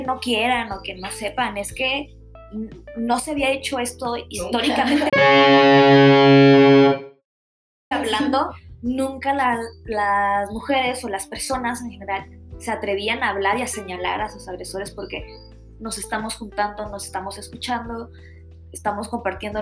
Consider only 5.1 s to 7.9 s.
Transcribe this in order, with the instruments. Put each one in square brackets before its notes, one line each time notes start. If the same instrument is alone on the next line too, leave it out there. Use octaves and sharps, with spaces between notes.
[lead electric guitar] G#4 C#5